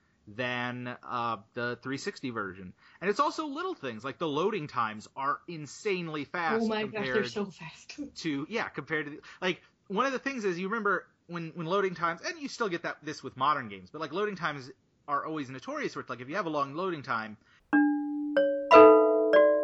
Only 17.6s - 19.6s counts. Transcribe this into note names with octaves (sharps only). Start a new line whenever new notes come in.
D4
C#5
D#4 A4 B4 E5 F5 B5
F#4 D5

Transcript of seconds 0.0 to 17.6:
than uh, the 360 version. And it's also little things like the loading times are insanely fast oh my gosh, they're so fast. to yeah compared to the, like one of the things is you remember when when loading times and you still get that this with modern games but like loading times are always notorious for it like if you have a long loading time